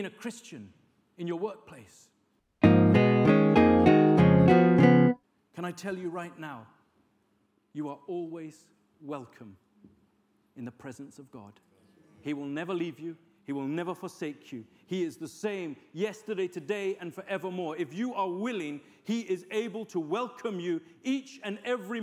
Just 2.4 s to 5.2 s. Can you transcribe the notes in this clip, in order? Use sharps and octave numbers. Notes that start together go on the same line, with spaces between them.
G#2 F3 A#3 D#4
B2 G#3 B3
D#3 G#3 C#4
F2 F3 A#3 D#4 G#4
D#3 G#3 D#4 F#4
F2 C#3 F3 G#3 C#4
F3 B3 F#4
C#3 F3 B3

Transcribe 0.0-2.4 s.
a Christian in your workplace.